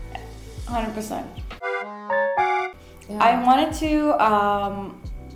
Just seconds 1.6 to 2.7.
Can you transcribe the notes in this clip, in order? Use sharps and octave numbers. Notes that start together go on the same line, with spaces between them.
G4 B4 F5
G#3
C#5 A#5 A6
F#4 F5 F#5 G#5 D6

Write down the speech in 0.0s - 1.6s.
100%.